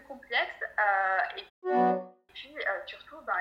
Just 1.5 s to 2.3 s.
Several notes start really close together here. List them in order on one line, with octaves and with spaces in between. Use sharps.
F#4 D4 B3 F#3